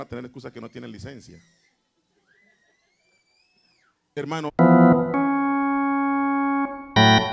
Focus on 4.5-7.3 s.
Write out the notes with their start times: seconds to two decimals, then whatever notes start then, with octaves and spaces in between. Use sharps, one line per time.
4.59 E3 F3 B3
5.14 C#4
6.96 A2 F#3 A3 G5 B5 A#6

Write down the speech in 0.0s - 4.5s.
a tener excusas que no tienen licencia. Hermano,